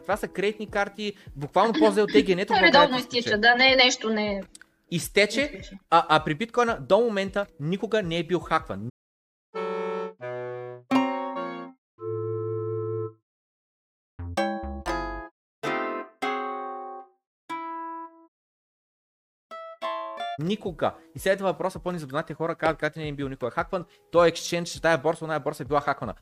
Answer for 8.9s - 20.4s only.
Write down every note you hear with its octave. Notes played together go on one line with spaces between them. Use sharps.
F#3 G3 A4
B2
C4 F#4 C5 C#5 A#5
F3 A#3 C#5
A2 F4 A4
F2
G#3 E4 C#5 G5
C#2
G1 F3 E4 G#4
A3 B3 C4 D#4 F4 G4
C4 F#4 G#4 C#5 F#5
E4
E5
E4 C#5 A5 C6
D5 F5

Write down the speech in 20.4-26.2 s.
Никога. И след въпроса по-незапознати хора казват, как не е бил никога хакван, той екшенж, тая борса, тая борса е била хаквана.